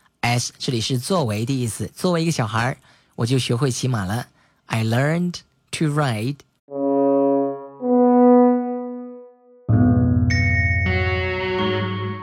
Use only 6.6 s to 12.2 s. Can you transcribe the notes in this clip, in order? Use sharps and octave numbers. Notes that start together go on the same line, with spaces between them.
C#3
B3
B1 F2 G#2 B3
A#6 C#7
F#3
G#2 C#6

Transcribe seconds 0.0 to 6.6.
as 这里是作为的意思，作为一个小孩，我就学会骑马了。I learned to ride